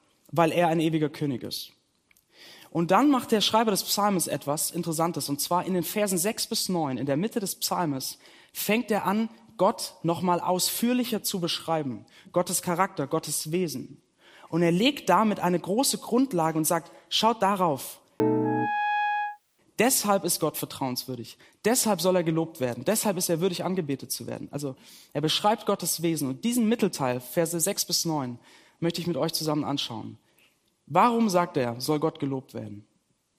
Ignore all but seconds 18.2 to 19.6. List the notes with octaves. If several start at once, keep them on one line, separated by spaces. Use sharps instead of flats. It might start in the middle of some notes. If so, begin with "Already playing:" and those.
Already playing: B2 A3 D#4 A4
G#5